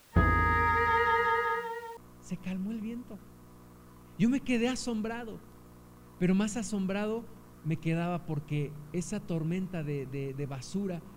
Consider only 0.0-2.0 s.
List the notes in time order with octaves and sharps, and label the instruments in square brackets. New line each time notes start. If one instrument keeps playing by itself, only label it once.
[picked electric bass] G#1 E2 [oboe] G#4 [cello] A#4